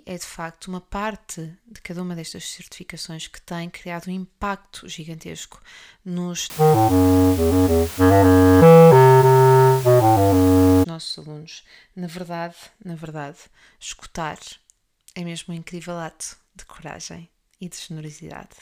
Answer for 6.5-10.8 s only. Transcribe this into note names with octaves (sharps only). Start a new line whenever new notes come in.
D#3
A2
F#2
E2
F#2
E2
F#2
G2
F#2
E3
C3
C3
B2
A2
G2
F#2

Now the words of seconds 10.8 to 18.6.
nossos alunos. Na verdade, na verdade, escutar é mesmo um incrível ato de coragem e de generosidade,